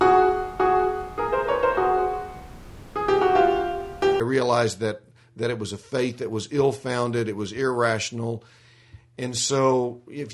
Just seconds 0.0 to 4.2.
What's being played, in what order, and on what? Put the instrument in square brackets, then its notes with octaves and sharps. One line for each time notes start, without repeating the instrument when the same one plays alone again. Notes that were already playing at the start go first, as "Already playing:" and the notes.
[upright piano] F#4 G#4
F#4 G#4
G#4 A#4
A#4 C5
B4 C#5
A#4 C5
F#4 G#4
G#4
G4
F#4
F4 G4
G4